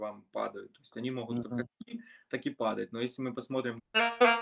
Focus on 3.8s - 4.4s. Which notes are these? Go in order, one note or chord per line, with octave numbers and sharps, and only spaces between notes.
A3
A#3
B3
A#3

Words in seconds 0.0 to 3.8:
вам падают. То есть они могут mm-hmm. как расти, так и падать. Но если мы посмотрим